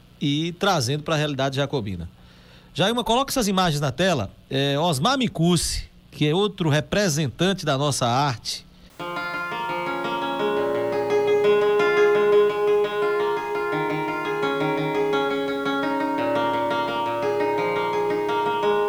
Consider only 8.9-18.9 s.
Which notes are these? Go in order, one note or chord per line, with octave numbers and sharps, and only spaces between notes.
F3
F4
F4
A#3
F3
C#4
A#3
C#4
G#3
A#2
A#2
G#4
G#4
G#4
G#3
G#3
F4
G#4
G#3
G#3
G#3
G#4
G#3
F4
A#3
G#4
F4
D#3
D#3
F4
G#4
C#4
D#3
D#3
G#4
C#4
C#4
C#4
C#4
D#4
D#4
A#2
A#3
A#2
A#3
A#3
A#2
G#4
D#4
F3
A#3
G#4
D#4
A#3
A#3
G#3